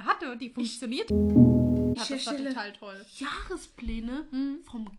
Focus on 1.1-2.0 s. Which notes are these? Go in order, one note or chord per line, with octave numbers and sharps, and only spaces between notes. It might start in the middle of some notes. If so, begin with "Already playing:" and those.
Already playing: E2 G#3
B2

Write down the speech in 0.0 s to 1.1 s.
hatte und die funktioniert